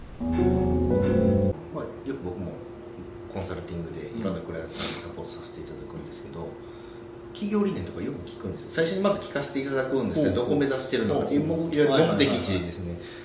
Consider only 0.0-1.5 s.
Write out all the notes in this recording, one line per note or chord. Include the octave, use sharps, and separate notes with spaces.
E2
C3 F#3
E2
C3 F#3
G2 B4
F#3 A3 C4
G2